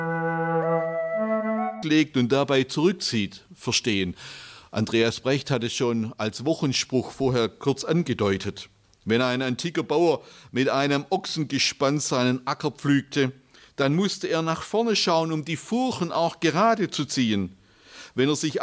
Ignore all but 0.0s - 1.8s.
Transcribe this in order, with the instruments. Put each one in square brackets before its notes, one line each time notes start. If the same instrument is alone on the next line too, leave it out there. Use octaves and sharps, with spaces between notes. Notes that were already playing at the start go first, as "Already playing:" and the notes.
Already playing: [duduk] E3 [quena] B4
[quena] E5
[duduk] A3
A3
[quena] F#5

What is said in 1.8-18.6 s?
legt und dabei zurückzieht, verstehen. Andreas Brecht hat es schon als Wochenspruch vorher kurz angedeutet. Wenn ein antiker Bauer mit einem Ochsengespann seinen Acker pflügte, dann musste er nach vorne schauen, um die Furchen auch gerade zu ziehen. Wenn er sich